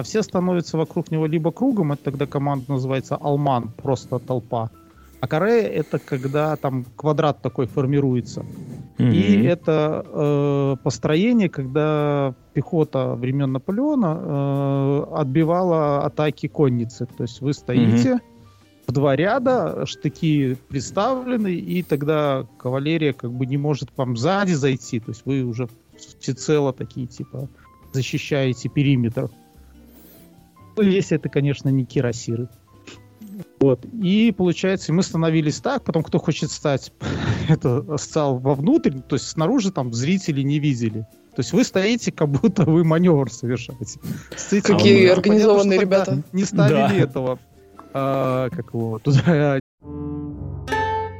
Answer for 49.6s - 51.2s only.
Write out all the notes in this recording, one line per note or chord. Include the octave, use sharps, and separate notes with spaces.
E2 D3
C#2 F#2
F#2 C4 A4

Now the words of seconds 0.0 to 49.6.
все становятся вокруг него либо кругом, это тогда команда называется алман, просто толпа. А каре это когда там квадрат такой формируется. Mm-hmm. И это э, построение, когда пехота времен Наполеона э, отбивала атаки конницы. То есть вы стоите, mm-hmm в два ряда, штыки представлены, и тогда кавалерия как бы не может к вам сзади зайти, то есть вы уже всецело такие, типа, защищаете периметр. Ну, если это, конечно, не кирасиры. Вот. И получается, мы становились так, потом кто хочет стать, это стал вовнутрь, то есть снаружи там зрители не видели. То есть вы стоите, как будто вы маневр совершаете. Стоите, Какие организованные ребята. Не ставили да. этого а, как его, туда